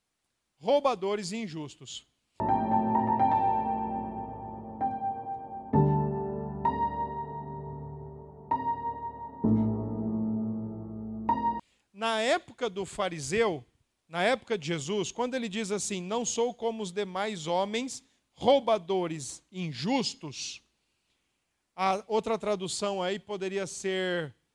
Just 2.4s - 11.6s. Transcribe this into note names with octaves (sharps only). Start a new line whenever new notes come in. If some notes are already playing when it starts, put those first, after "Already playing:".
Already playing: A#1 A2 F#3 A3 A5 A#5
G5
A5
A#5
A5
G5
A5
G5
D2 D3 G3 A5
A#5
A#5
A#1 A2 A3
A#5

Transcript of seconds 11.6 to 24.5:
na época do fariseu, na época de Jesus, quando ele diz assim: Não sou como os demais homens, roubadores injustos, a outra tradução aí poderia ser